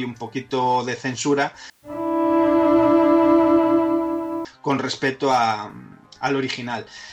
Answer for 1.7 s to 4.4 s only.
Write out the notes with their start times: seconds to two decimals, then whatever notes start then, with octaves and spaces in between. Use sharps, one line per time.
1.87 D4 E4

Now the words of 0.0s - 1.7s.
Y un poquito de censura